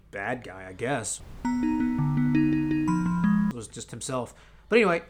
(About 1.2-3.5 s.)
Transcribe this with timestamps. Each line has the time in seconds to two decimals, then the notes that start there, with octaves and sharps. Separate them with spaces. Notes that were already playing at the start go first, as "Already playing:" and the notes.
1.45 B3 A#5
1.63 D#4
1.80 B3
1.98 D3
2.17 B3
2.35 D#4
2.53 D#4
2.71 D#4
2.88 F3 B5
3.06 F3
3.24 G#3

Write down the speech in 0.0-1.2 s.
bad guy, I guess,